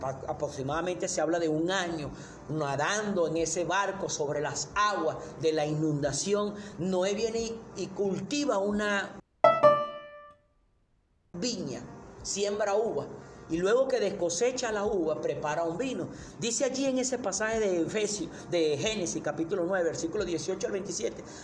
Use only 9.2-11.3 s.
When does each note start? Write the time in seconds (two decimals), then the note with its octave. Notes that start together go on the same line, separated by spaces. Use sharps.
9.44 E5
9.63 D5